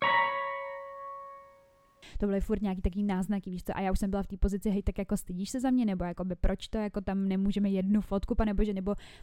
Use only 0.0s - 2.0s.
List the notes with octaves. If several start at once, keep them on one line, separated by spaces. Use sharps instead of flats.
C#5 A#5 B5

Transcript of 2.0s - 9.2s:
to byly furt nějaký takový náznaky, víš co, a já už jsem byla v té pozici, hej, tak jako stydíš se za mě, nebo jakoby proč to jako tam nemůžeme jednu fotku, nebo že nebo